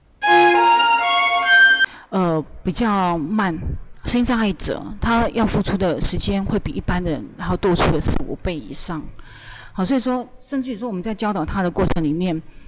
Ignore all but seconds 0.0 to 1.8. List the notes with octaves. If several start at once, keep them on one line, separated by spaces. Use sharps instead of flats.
F4 G#5
A#5 F6
F5 C#6
G6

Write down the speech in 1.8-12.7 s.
呃，比较慢，声音障碍者他要付出的时间会比一般人还要多出的四五倍以上。好，所以说，甚至于说我们在教导他的过程里面，